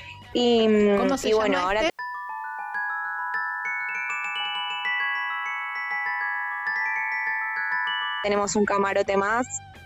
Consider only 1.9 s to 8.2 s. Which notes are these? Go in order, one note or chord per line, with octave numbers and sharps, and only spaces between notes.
B5 A6
D6
A5
F#6
G#5
B5 G#6
E6
F#6
B5
E6 A6
E6
F#6 C#7
F#6
E7
F#6 D7
D6 E7
G#5 E7
F#7
G#5
E7
B5 F#7
B5 E7
C#6 B6
C#6 G#6
B5 B6
E6
A5 C#7
E6
G#5 B6
G#5 B6
B5 A6
D6 G#6
B5
D6
A5 A6
B6
A5 D7
A5 C#7
A5 B6
A5 A6
E6
F#6 G#6
B5 A6
D6 F#7
D6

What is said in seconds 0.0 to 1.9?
Y, mm, ¿Cómo se y bueno, ahora este?